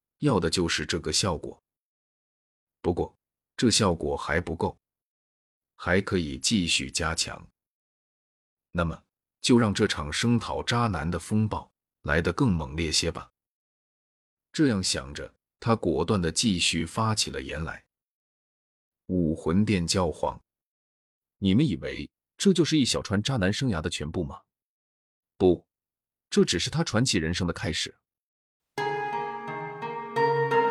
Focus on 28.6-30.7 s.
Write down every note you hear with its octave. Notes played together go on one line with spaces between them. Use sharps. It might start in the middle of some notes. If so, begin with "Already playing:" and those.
D#3 G#4
A#3
D#3
A#3
C#3 A#4
G#3 C4 A#4